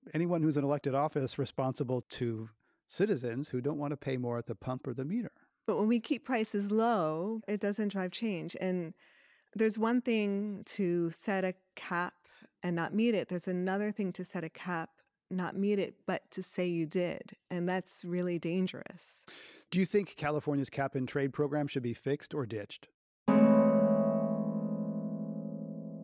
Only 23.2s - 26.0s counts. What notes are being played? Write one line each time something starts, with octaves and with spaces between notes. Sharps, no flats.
E3 G#3 A3 C4 C#5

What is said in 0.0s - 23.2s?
anyone who's in elected office responsible to citizens who don't want to pay more at the pump or the meter. But when we keep prices low, it doesn't drive change. And there's one thing to set a cap and not meet it. There's another thing to set a cap, not meet it, but to say you did. And that's really dangerous. Do you think California's cap and trade program should be fixed or ditched?